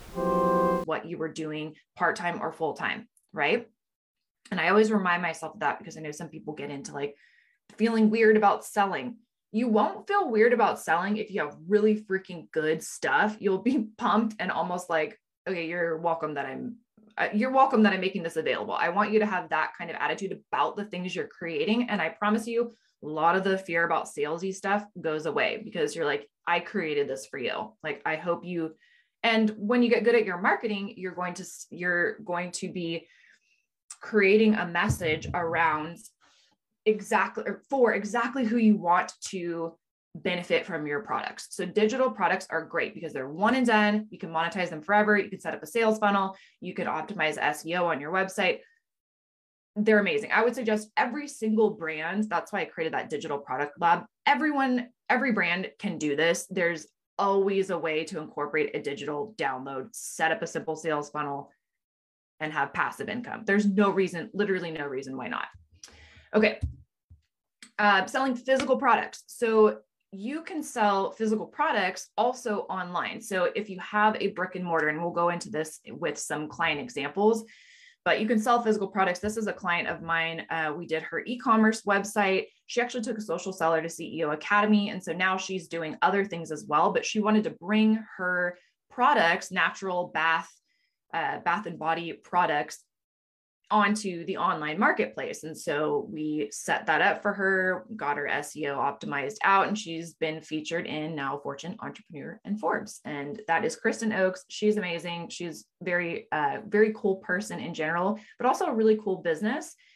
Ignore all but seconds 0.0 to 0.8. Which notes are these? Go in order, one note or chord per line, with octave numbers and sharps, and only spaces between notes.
F3 F#3 B3 E4 G4 C5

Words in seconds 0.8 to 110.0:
what you were doing part-time or full-time right? And I always remind myself of that because I know some people get into like feeling weird about selling. You won't feel weird about selling if you have really freaking good stuff. You'll be pumped and almost like, okay, you're welcome that I'm uh, you're welcome that I'm making this available. I want you to have that kind of attitude about the things you're creating. And I promise you, a lot of the fear about salesy stuff goes away because you're like, I created this for you. Like, I hope you, and when you get good at your marketing, you're going to, you're going to be creating a message around exactly for exactly who you want to benefit from your products. So digital products are great because they're one and done. You can monetize them forever. You can set up a sales funnel. You can optimize SEO on your website. They're amazing. I would suggest every single brand. That's why I created that digital product lab. Everyone, every brand can do this. There's always a way to incorporate a digital download, set up a simple sales funnel, and have passive income. There's no reason, literally no reason why not. Okay. Uh, selling physical products. So you can sell physical products also online. So if you have a brick and mortar, and we'll go into this with some client examples, but you can sell physical products. This is a client of mine. Uh, we did her e commerce website. She actually took a social seller to CEO Academy. And so now she's doing other things as well, but she wanted to bring her products, natural bath, uh, bath and body products onto the online marketplace. And so we set that up for her, got her SEO optimized out, and she's been featured in now Fortune Entrepreneur and Forbes. And that is Kristen Oakes. She's amazing. She's very, uh, very cool person in general, but also a really cool business.